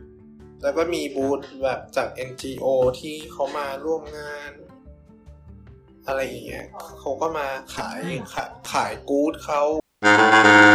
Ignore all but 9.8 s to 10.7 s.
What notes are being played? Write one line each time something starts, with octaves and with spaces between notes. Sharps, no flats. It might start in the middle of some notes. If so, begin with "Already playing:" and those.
G#2
A2
A2
G#2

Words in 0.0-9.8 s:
แล้วก็มีบูธแบบจาก NGO ที่เขามาร่วมงานอะไรอย่างเงี้ยเขาก็มาขายอืมขายขายกู๊ดเขา